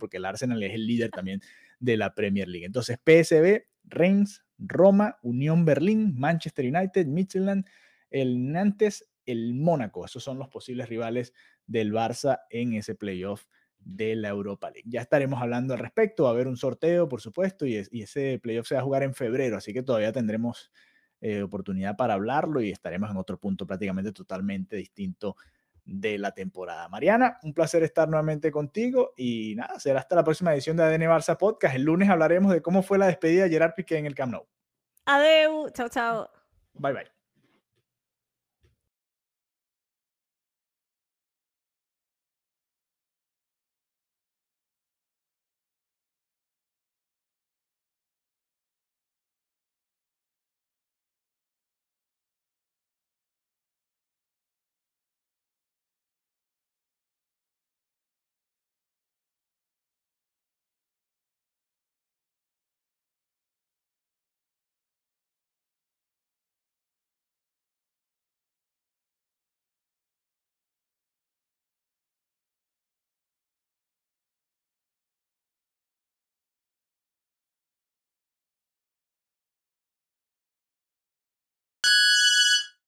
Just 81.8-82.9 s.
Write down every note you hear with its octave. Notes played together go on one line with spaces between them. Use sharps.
F#6 G#6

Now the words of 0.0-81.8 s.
porque el Arsenal es el líder también de la Premier League. Entonces, PSB, Reims, Roma, Unión Berlín, Manchester United, Midtjylland, el Nantes, el Mónaco. Esos son los posibles rivales del Barça en ese playoff de la Europa League. Ya estaremos hablando al respecto, va a haber un sorteo, por supuesto, y, y ese playoff se va a jugar en febrero, así que todavía tendremos eh, oportunidad para hablarlo y estaremos en otro punto prácticamente totalmente distinto de la temporada. Mariana, un placer estar nuevamente contigo y nada, será hasta la próxima edición de ADN Barça Podcast. El lunes hablaremos de cómo fue la despedida de Gerard Piqué en el Camp Nou. Adeu, chao, chao. Bye, bye.